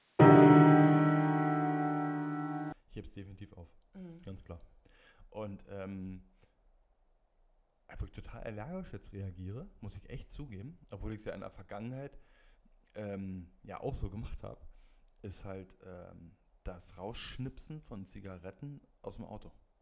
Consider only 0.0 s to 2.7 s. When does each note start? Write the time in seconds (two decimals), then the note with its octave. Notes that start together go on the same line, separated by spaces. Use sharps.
0.19 D3 D#3 G3 D#4 E4 F#4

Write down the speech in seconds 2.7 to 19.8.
ich hebe es definitiv auf. Mhm. Ganz klar. Und ähm, wo ich total allergisch jetzt reagiere, muss ich echt zugeben, obwohl ich es ja in der Vergangenheit ähm, ja auch so gemacht habe, ist halt ähm, das Rausschnipsen von Zigaretten aus dem Auto.